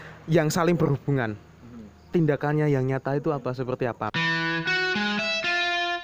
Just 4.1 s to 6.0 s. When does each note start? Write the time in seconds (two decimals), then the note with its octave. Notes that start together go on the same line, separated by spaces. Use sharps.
4.16 E3
4.67 F#4
4.95 G#3
5.19 E5
5.44 F4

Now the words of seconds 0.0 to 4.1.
yang saling berhubungan. Tindakannya yang nyata itu apa seperti apa?